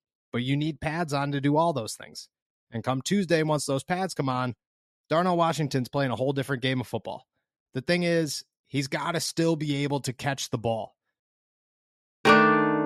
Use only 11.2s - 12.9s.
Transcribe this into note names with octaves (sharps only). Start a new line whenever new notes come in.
D#3 A3 D4